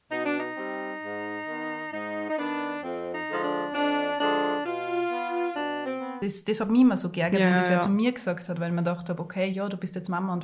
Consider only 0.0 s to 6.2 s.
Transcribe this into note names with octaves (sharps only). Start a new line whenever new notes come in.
B2 D#4
D4
D#4
G3 C4
G#2
D#3 B3
G#2 D#4
D#4
D#3 B3 D4
F2 C4
D#4
D3 F3 G#3
D4
F2 D4
D3 F3 G#3 D4
B2 F4
B3
B2 D4
C4
B3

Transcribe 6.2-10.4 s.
Das, das hat mich immer so geärgert, Ja, wenn das wer ja. zu mir gesagt hat, weil man gedacht habe, okay, ja, du bist jetzt Mama und